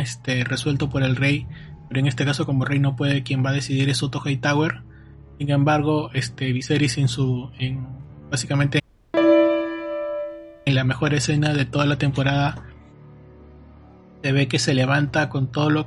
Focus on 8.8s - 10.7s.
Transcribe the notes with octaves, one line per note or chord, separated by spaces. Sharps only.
E4 D5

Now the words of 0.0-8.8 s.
este resuelto por el rey, pero en este caso como el rey no puede, quien va a decidir es Otto Hightower. Sin embargo, este Viserys en su en básicamente